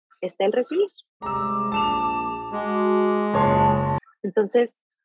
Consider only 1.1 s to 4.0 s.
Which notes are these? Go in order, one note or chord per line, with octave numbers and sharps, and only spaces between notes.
C3 G3 G#3 A#5 D6 E6
A#1 A5 E7 F7
G#3 F#4 D6
F#1 F4 C#5 A5 C6